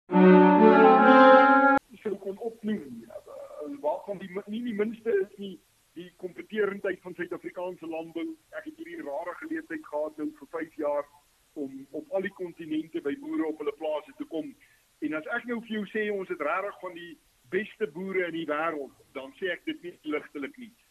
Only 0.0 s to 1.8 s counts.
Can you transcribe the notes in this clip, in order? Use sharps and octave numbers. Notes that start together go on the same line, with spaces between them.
F#3 D4
D#4
D4
A3 D4
C#4
C4
C#4
C4